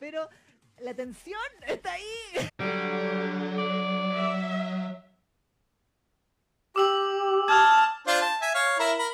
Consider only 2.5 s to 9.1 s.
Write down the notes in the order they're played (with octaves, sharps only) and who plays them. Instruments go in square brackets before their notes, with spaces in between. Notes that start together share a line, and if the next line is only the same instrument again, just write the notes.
[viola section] D3 [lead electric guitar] F#3 [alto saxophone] G3
[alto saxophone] D5
[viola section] E5
[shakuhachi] G4 [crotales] D6 E6 F#7
[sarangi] A5 [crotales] D#6 F6 G#6
[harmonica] D4 F4 C5
A5
E5 G#5
C#5 F5
E4 A#4 E5
A#4 B5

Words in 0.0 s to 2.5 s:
Pero la tensión está ahí